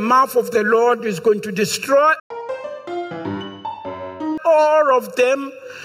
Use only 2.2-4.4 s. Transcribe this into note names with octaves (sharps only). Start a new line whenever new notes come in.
A#4
C5
D5
F4
E3
G2
F#7
A5
F#2
D#4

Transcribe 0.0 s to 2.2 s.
mouth of the Lord is going to destroy